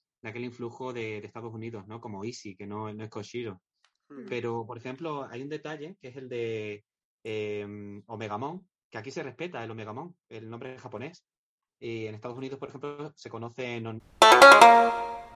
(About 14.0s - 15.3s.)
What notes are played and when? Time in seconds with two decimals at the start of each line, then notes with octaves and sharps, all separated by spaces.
14.22 A3
14.32 B2
14.42 C#4
14.52 G#3
14.61 A#3